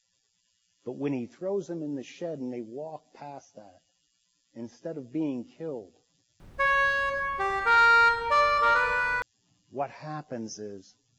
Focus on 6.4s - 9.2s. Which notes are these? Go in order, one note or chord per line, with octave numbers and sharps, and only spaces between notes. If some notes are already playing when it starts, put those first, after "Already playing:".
C#5
G4
A#4
D5
A#4
B4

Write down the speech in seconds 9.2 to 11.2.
what happens is